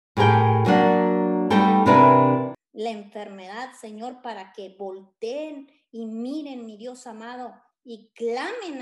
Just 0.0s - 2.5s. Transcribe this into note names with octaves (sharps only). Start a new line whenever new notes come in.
A2 G4 G#4 A#4 G5
F#3 A#3 D4 F#5
G3 A3 B3 D#4 A4 G5
C3 E3 D4 E4 A#4 B4